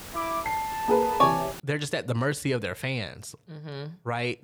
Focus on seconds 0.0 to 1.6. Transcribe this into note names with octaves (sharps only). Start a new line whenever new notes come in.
E4 D6
A5 C7
A#3 G#4 B4
C3 E3 C#5 D5 G#5